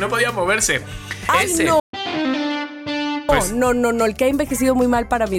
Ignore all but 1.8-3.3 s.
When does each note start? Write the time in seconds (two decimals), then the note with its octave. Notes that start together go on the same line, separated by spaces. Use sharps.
1.94 G4
2.06 F4
2.14 D#4
2.25 C4
2.34 D4
2.87 D4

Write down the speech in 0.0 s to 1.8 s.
no podía moverse. Ay, Ese, no,